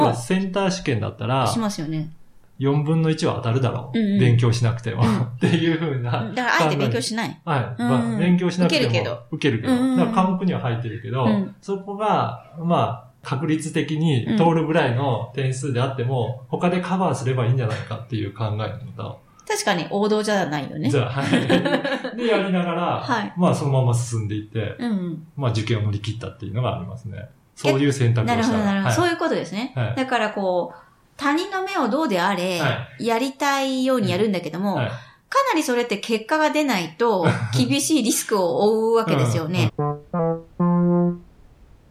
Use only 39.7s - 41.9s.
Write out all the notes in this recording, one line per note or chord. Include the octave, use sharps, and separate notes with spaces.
D3
F3
E3
F3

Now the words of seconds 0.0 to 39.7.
例えばセンター試験だったら、しますよね。4分の1は当たるだろう。うんうん勉強しなくても。うん っていうふうな。だから、あえて勉強しない？はい。うんまあ、勉強しなくても。受けるけど。受けるけど。うんうんうんだから科目には入ってるけど、うんそこが、まあ、確率的に通るぐらいの点数であっても、他でカバーすればいいんじゃないかっていう考えなのと、確かに王道じゃないよねじ。ゃあ、はい。で、やりながら、はいまあ、そのまま進んでいって、うんうん。まあ、受験を乗り切ったっていうのがありますね。そういう選択をなるほど。なるほど。はいそういうことですね。はいだからこう、他人の目をどうであれ、はやりたいようにやるんだけども、はいかなりそれって結果が出ないと、厳しいリスクを負うわけですよね。